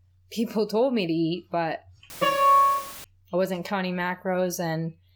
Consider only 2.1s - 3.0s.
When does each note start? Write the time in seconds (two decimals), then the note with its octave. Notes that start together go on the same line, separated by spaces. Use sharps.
2.21 C#5 D5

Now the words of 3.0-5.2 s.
I wasn't counting macros and